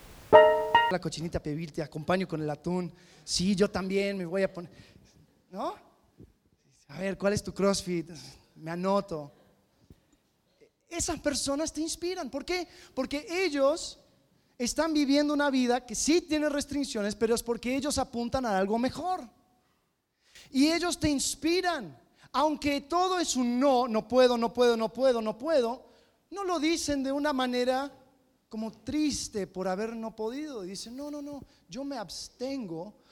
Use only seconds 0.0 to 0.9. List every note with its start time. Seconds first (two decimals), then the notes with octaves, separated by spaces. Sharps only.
0.33 A4 D#5 A#5
0.75 A#5